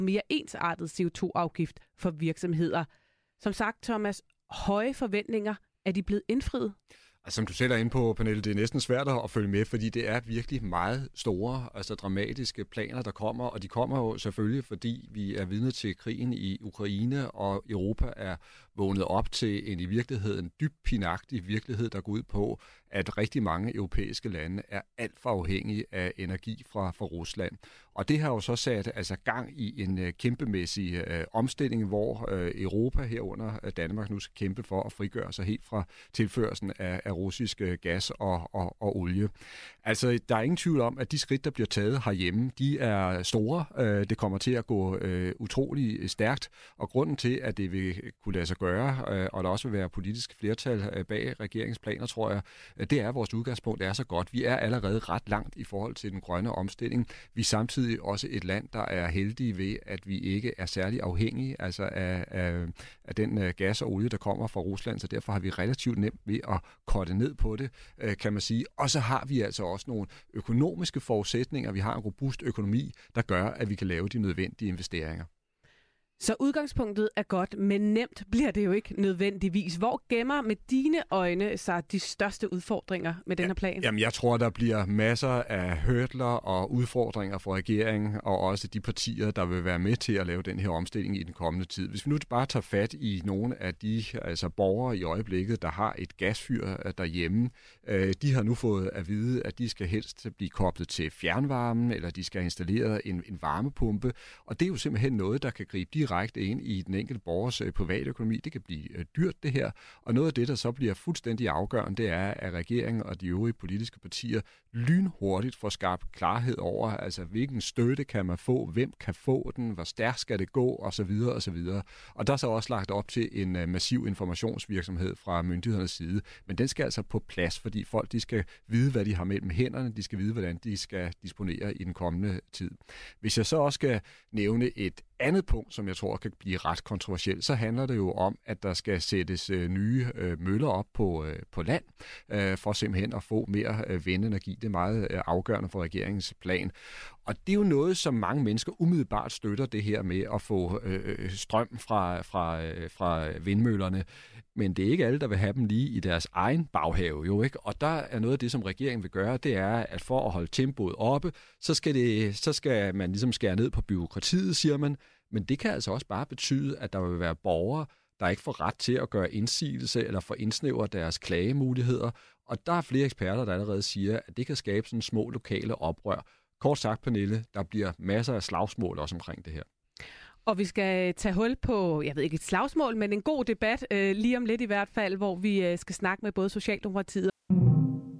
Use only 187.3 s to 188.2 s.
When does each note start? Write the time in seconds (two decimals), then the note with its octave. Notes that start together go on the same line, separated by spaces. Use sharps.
187.50 F#3
187.56 F3
187.61 B2
187.66 D#3
187.72 C4